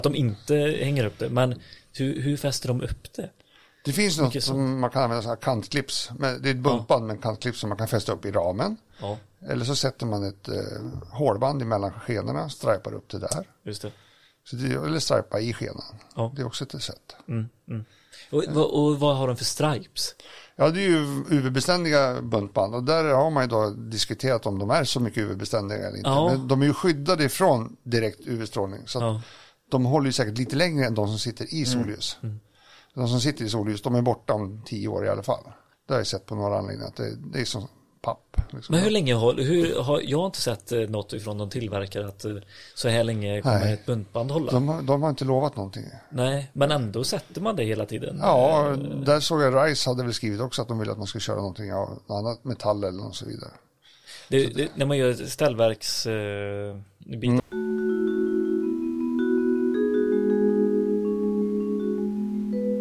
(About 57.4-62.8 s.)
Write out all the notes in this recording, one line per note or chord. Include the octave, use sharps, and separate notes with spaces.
A3 F#4
A3
F#4
E4
C#4 F#4
E4
E4
B3
B3
B3
E4 F#4
B3
B3
D#4 G#4
G#3 F#4
G#3 F#4
G#3 G#4
D#4
G#3
G#3
C#4
G#3
G#3
C#4
F#4
G#3
B3
G#3
B3 B4